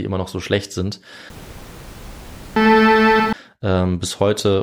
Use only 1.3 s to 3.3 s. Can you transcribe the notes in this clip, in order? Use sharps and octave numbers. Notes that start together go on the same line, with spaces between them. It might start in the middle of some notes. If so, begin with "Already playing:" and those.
A3